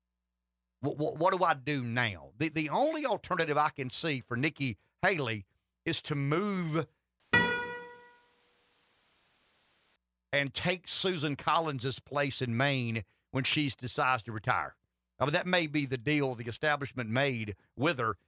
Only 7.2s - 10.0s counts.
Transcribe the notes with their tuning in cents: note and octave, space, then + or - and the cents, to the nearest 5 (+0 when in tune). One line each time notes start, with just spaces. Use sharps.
B4 -35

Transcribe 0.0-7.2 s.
What, what, what, do I do now? The, the only alternative I can see for Nikki Haley is to move